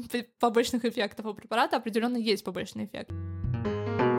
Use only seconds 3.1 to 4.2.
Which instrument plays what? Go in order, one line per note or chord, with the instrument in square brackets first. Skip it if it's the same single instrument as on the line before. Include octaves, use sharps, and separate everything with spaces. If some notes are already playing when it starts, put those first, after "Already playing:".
Already playing: [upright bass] F#2 [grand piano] E3
[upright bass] B2
A#2
[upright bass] G#2 [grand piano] G#3
[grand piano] A#3
[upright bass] B2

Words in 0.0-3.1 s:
побочных эффектов, у препарата определенно есть побочный эффект.